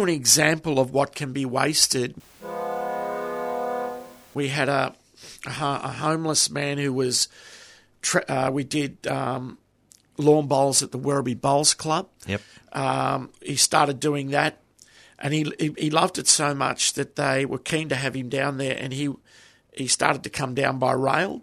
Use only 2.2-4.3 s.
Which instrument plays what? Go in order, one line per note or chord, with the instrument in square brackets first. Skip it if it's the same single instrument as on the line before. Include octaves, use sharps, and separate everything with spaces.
[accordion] F3 G#3 B3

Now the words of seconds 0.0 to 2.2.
an example of what can be wasted,